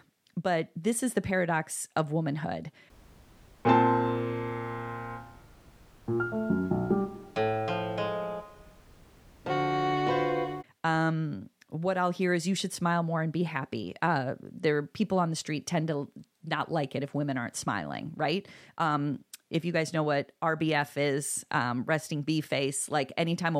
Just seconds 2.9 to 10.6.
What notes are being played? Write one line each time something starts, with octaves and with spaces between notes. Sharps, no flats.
A#2 C4 A5
A#2
F6
A3
F#2
B1
G3
A2
F3
G#3
D3 F3 F#4
F4 B4 C5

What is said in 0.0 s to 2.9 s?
But this is the paradox of womanhood.